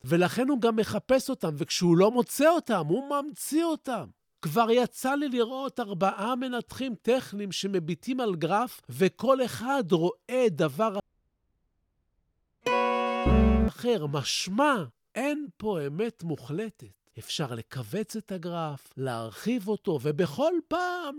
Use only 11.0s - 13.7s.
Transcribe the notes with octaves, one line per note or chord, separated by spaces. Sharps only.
A#3 F#4 B4 C#5
C2 G3 A3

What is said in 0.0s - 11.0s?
ולכן הוא גם מחפש אותם, וכשהוא לא מוצא אותם, הוא ממציא אותם. כבר יצא לי לראות ארבעה מנתחים טכניים שמביטים על גרף, וכל אחד רואה דבר